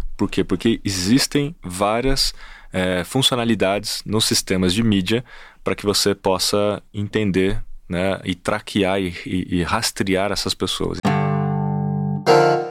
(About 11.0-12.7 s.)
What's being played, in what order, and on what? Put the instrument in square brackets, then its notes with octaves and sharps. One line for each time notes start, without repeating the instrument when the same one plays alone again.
[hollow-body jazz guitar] G2 D3
[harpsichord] D3 D#3 F3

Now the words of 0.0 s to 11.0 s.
Por quê? Porque existem várias é, funcionalidades nos sistemas de mídia para que você possa entender né, e traquear e, e, e, rastrear essas pessoas.